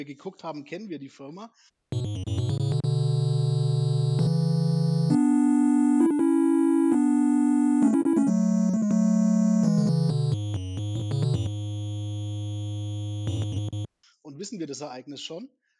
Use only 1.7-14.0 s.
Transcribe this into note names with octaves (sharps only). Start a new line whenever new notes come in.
G#2 B2
G#2
F#2
F#2 A2
G#2 B2
A2 C#3
A2 C#3
B2 D3
B2 D3
C#3 E3
B3 D4
E4
D4
C#4 E4
B3 D4
A3 C#4
C#4 E4
C#4 E4
A3 C#4
F#3 A3
A3
G#3
F#3 A3
E3 G#3
D3
C#3 E3
B2 D3
G#2
F#2
G#2
A2
G#2
A2 C#3
B2 D3
F#2 A2
G#2
F#2 A2
G#2
F#2
G#2
G#2